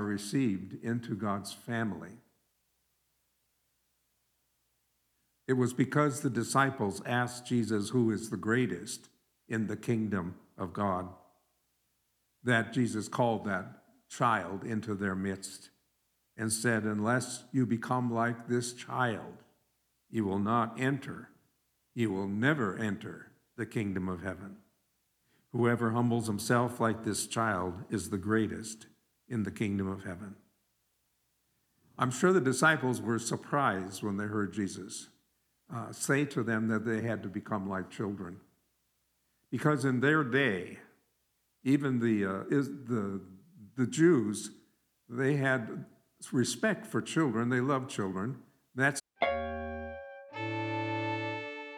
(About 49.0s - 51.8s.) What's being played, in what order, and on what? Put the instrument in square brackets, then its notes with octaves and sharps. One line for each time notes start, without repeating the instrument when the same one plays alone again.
[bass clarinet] D#2 [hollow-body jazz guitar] C#5 F5 [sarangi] G5
[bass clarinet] A2 [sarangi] D4 [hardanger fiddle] A4